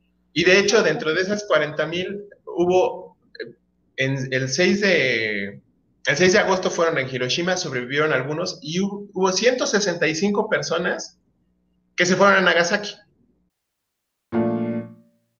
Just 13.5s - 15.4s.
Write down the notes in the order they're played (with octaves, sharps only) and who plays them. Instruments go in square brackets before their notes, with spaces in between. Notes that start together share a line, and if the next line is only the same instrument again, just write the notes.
[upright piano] A#2 F3 A3 D4 F4